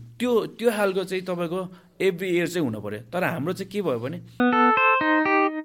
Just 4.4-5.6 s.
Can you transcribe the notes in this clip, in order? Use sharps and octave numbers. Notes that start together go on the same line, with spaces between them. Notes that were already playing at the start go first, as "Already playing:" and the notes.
Already playing: B3
A4
C5
D#4
G4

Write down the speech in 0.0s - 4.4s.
त्यो त्यो खालको चाहिँ तपाईँको एभ्री इयर चाहिँ हुनु पऱ्यो। तर हाम्रो चाहिँ के भयो भने